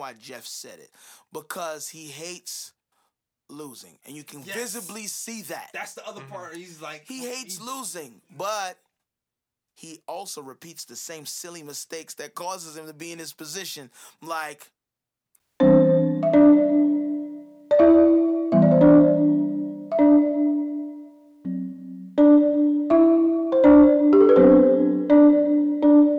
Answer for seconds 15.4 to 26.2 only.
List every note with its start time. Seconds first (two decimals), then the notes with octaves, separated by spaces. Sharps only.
15.60 E3 G3 B3 C4 D4 C5
16.23 E5
16.33 D4 D5
17.71 D5
17.79 E4 E5
18.52 E3 G3 B3 E5
18.62 D5
18.71 C5
18.81 D4 D5
19.92 E5
19.99 D4 D5
21.45 F#3 C4
22.18 D4 D5
22.90 E4 E5
23.52 C5
23.64 D4 D5
24.13 G4
24.20 A4
24.29 B4
24.36 F#3 B3 C4 D4 C5
25.10 D4 D5
25.83 D4 D5